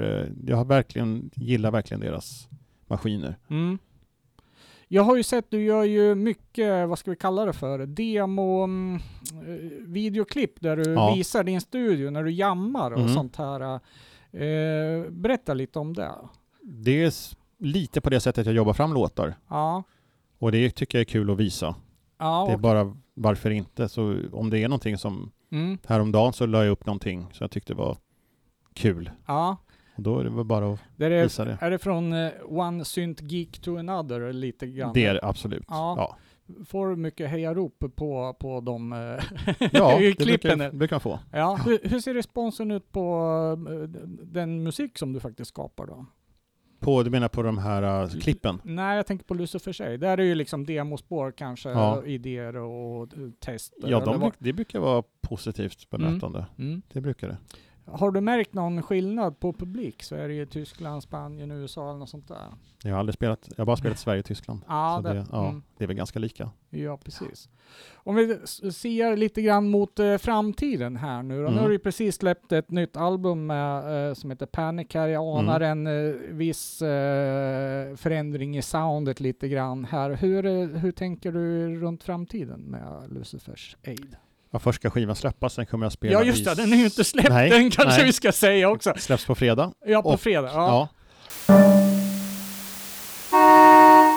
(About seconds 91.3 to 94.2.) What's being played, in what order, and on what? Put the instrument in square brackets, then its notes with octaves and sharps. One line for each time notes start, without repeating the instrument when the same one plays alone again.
[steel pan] G3 G#3 D5
[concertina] D#4 F#4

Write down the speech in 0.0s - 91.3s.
eh, jag har verkligen, gillar verkligen deras maskiner. Mm. Jag har ju sett, du gör ju mycket, vad ska vi kalla det för, demo, mm, eh, videoklipp där du Ja. visar din studio när du jammar och Mhm. sånt här. Eh, berätta lite om det. Det är lite på det sättet jag jobbar fram låtar. Ja. Och det tycker jag är kul att visa. Ja, Det är och, bara varför inte. Så om det är någonting som, mm, häromdagen så la jag upp någonting som jag tyckte var kul. ja. Och då är det väl bara att Det är, visa det. är det från eh, One Synt Geek to Another lite grann? Det är det absolut. Ja. Ja, Får du mycket hejarop på, på de eh, ja det klippen? brukar, brukar man få. Ja, hur, hur ser responsen ut på eh, den musik som du faktiskt skapar då? På, du menar på de här uh, klippen? Nej, jag tänker på Lucifer sig. Där är ju liksom demospår kanske, Ja. idéer och tester. Ja, de, det brukar vara positivt bemötande. Mm. Det brukar det. Har du märkt någon skillnad på publik? Sverige, Tyskland, Spanien, USA eller något sånt där? Jag har aldrig spelat, jag har bara spelat Sverige Tyskland. Ja, det, det- ja, mm. det är väl ganska lika. Ja, precis. Om vi ser lite grann mot eh, framtiden här nu då. Nu Mm. har du ju precis släppt ett nytt album med, eh, som heter Panic här. Jag anar en eh, viss eh, förändring i soundet lite grann här. Hur, eh, hur tänker du runt framtiden med Lucifers Aid? Ja, först ska skivan släppas, sen kommer jag spela Ja, just i det. Den är ju inte släppt Nej, än kanske nej. vi ska säga också. Släpps på fredag. Ja, på Och- fredag. Ja. Ja.